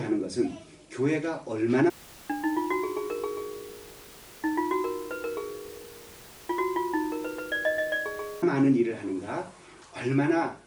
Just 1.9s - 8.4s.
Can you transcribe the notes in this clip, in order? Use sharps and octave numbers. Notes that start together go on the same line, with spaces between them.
D4
D#4
F4
F#4
G#4
G#4
A#4
G#4
G#4
D#4
F4
F#4
A#4
B4
A#4
G#4
F4
F#4
F4
D#4
A#4
B4
B4
D5
D#5
D#5
D5
G#4
G#4